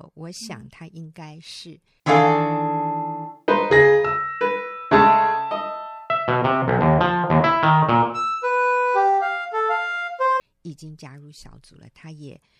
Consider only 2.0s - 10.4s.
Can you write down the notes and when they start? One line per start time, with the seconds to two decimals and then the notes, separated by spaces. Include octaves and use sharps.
2.06 D#3 E3 D4 G#4 A4 F5
3.48 D#4 B4 C5
3.70 C#3 G#4 A#6
4.04 E6
4.41 B4
4.91 C#3 G#3 A3 E5 A5 E6
5.51 D#5
6.10 E5
6.28 B2
6.44 C3
6.68 B1
6.81 D#2
7.01 F3
7.30 D#2
7.44 E4
7.63 D#3
7.89 A#2
8.15 E6
8.43 B4
8.95 G4
9.21 F5
9.53 A4
9.69 F5
10.20 C5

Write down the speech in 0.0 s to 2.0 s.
嗯、我想她应该是